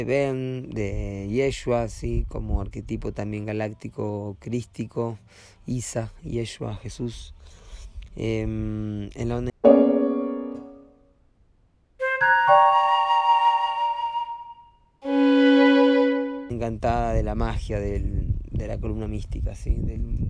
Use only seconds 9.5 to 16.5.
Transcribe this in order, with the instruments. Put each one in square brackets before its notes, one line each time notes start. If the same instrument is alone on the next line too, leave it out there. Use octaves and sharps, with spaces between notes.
[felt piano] A#3 B3 C#4 G#4 C#5 D5
[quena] C5
[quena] A#5 [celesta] F#6 G#6
[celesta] D5 G5 C#6
[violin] C#4 B4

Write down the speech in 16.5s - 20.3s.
encantada de la magia del, de la columna mística, ¿sí? del,